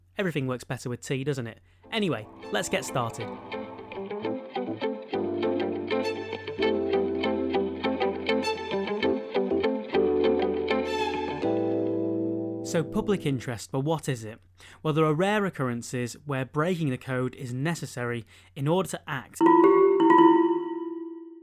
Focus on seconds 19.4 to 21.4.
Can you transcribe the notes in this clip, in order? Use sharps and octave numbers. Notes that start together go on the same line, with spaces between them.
E4
F4
G4
E4
F4
E4